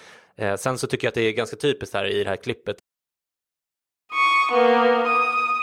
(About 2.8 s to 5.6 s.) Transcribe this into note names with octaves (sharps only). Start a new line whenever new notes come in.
C#6 D#6
A#3 B3
D#6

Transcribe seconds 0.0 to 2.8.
Eh, sen så tycker jag att det är ganska typiskt här i det här klippet